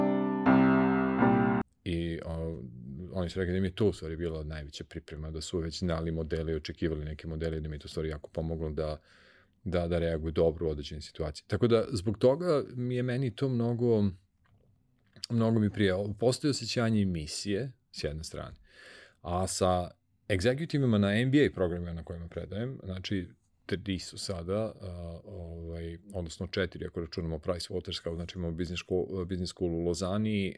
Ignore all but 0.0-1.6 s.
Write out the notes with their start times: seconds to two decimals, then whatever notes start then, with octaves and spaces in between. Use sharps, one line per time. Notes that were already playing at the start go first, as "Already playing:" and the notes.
Already playing: C3 G3 D4
0.46 C2 C3 G3
1.18 C2 A#2 G3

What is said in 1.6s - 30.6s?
I a, oni su rekli da mi je to u stvari bila najveća priprema, da su već znali modele i očekivali neke modele, da mi je to stvari jako pomoglo da da, da reaguju dobro u određenoj situaciji. Tako da, zbog toga mi je meni to mnogo mnogo mi prije. Postoje osjećanje misije, s jedne strane, a sa egzekutivima na MBA programima na kojima predajem, znači tri su sada, uh, ovaj, odnosno četiri ako računamo Price Waterhouse, znači imamo business school, business school u Lozani,